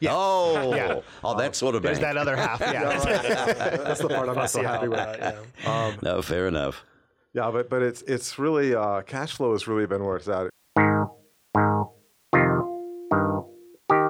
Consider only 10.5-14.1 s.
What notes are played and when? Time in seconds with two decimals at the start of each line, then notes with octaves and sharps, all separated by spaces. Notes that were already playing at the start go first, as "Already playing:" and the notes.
10.76 G#2 D#3
11.55 G#2 D#3
12.33 F2 C3 D#3 F4
13.11 G2 D#3
13.90 D#3 G4